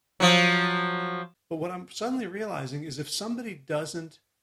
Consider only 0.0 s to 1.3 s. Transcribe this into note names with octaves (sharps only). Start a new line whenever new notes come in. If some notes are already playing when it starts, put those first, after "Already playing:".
F3 F#3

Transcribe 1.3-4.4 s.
But what I'm suddenly realizing is if somebody doesn't